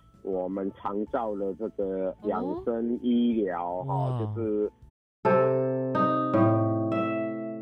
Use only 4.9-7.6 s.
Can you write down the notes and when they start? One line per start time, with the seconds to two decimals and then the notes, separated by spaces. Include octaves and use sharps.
5.25 C3 A4
5.95 D#4
6.34 A2
6.92 E5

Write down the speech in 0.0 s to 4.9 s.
我们常照的这个养生医疗哈，就是